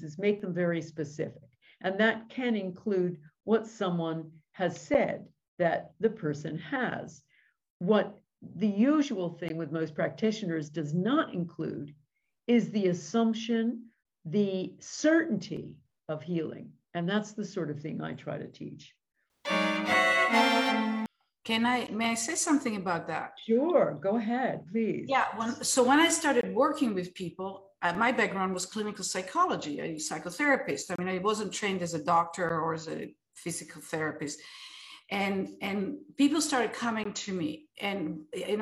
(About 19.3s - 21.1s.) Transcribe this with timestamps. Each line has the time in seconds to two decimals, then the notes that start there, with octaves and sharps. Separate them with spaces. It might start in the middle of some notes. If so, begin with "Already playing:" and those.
19.45 F#3 G#3 D#4 C#5 D5
19.85 F#4 C5 C#5 E5 F#5
20.30 A#3 C4 C#4 F5 G5 A5
20.69 A3